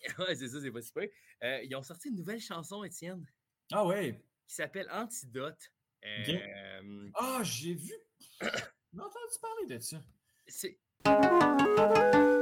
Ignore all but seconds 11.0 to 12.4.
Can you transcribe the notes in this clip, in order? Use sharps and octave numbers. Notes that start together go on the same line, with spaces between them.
G#3 C#4
C#4
F#4
F4
B3 D4
C#4
C#5
G#4
G#3 A4
A4
G#4
B4
D4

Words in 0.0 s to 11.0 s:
ouais, c'est ça, c'est pas super. ils ont sorti une nouvelle chanson, Étienne. Ah ouais. Qui s'appelle Antidote. Ah, j'ai vu. J'ai entendu parler de ça.